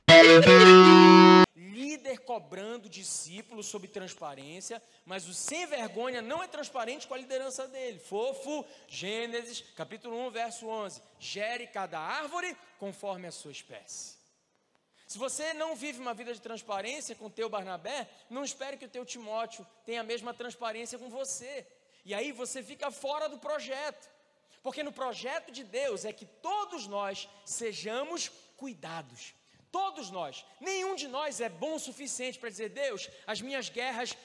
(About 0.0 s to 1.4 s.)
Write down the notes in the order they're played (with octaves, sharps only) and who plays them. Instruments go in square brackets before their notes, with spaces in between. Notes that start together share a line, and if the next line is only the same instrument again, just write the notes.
[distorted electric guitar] E3 [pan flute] E5
[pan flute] A4
B4
D5
[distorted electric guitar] F#3 [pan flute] B4
[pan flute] A4
F#4
E4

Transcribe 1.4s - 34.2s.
líder cobrando discípulos sobre transparência, mas o sem vergonha não é transparente com a liderança dele. Fofo, Gênesis, capítulo 1, verso 11. Gere cada árvore conforme a sua espécie. Se você não vive uma vida de transparência com o teu Barnabé, não espere que o teu Timóteo tenha a mesma transparência com você. E aí você fica fora do projeto. Porque no projeto de Deus é que todos nós sejamos cuidados Todos nós, nenhum de nós é bom o suficiente para dizer: Deus, as minhas guerras